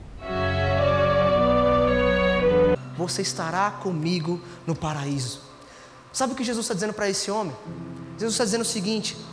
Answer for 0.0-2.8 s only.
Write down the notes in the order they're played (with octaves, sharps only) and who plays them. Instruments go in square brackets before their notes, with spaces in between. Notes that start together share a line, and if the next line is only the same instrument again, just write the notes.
[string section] F#2 C#3 F#3 C#4 F#4 [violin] E5
[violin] D5
[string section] B1 B2 F#3 B3
[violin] C#5
[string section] E2 D3 F#3 B3 [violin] B4